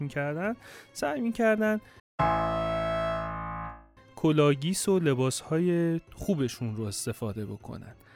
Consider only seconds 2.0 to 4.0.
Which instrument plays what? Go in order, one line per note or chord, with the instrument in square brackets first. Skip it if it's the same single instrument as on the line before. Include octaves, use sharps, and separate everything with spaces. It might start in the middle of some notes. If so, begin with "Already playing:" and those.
[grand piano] A1 G#5 C6 [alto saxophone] E5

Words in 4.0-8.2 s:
کلاگیس و لباس های خوبشون رو استفاده بکنن.